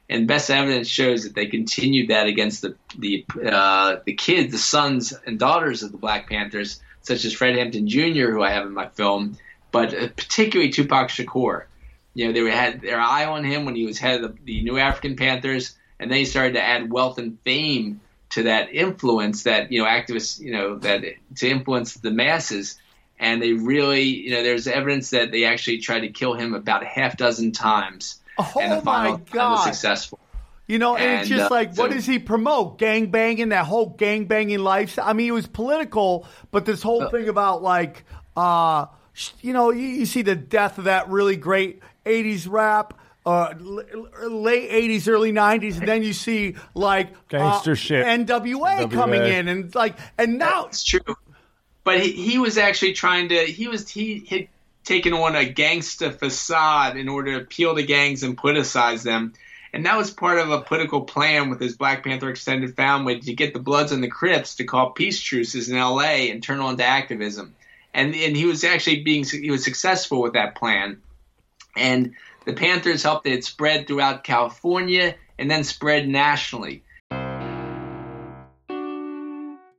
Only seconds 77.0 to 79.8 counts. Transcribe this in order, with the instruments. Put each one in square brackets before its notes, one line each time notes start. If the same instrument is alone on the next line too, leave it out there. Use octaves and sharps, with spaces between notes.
[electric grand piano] C2 [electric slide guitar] C5
[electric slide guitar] A#2 D#3 F4
[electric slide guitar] D4 [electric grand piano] F#4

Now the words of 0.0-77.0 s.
And best evidence shows that they continued that against the the uh, the kids, the sons and daughters of the Black Panthers, such as Fred Hampton Jr., who I have in my film, but uh, particularly Tupac Shakur. You know, they had their eye on him when he was head of the, the New Afrikan Panthers, and they started to add wealth and fame to that influence that you know activists, you know, that to influence the masses. And they really, you know, there's evidence that they actually tried to kill him about a half dozen times, Oh and the my final time was God. successful. You know, and, it's just uh, like, what does he promote? Gang banging, that whole gang banging lifestyle. I mean, it was political, but this whole thing about like, uh, sh- you know, you, you see the death of that really great '80s rap. Uh, l- late '80s, early '90s, and then you see like Gangster uh, shit. NWA, coming in, and like, and now It's true. But he, he was actually trying to he was he had taken on a gangsta facade in order to appeal to gangs and politicize them. And that was part of a political plan with his Black Panther extended family to get the Bloods and the Crips to call peace truces in LA and turn on to activism. And and he was actually being he was successful with that plan. And the Panthers helped it spread throughout California and then spread nationally.